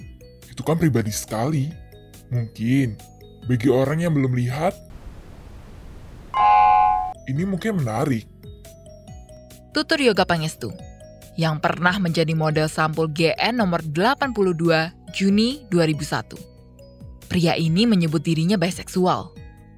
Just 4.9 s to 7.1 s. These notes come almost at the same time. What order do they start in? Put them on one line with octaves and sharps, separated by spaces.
C6 G#5 F#5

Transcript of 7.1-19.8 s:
ini mungkin menarik. Tutur Yoga Pangestu, yang pernah menjadi model sampul GN nomor 82 Juni 2001. Pria ini menyebut dirinya biseksual.